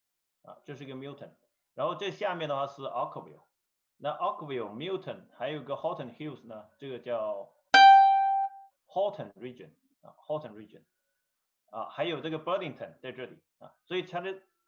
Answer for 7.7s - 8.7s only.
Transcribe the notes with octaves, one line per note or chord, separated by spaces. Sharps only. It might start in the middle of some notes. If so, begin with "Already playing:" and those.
G5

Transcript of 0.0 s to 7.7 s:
啊，这是一个 Milton。然后这下面的话是 Oakville。那 Oakville、Milton 还有个 Horton Hills 呢，这个叫